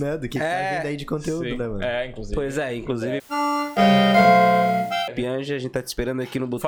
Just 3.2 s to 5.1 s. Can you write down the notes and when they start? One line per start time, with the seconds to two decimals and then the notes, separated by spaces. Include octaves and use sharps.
3.31 D4 F6
3.77 C2 C#3 D#5 F5 G5
4.14 B1 A3 C5 F5
4.91 F5 G5 E6